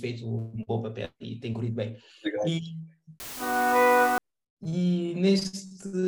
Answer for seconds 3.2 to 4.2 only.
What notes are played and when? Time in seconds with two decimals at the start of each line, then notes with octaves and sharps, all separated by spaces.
3.37 B3 D4 F#4
3.71 B4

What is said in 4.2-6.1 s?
e neste,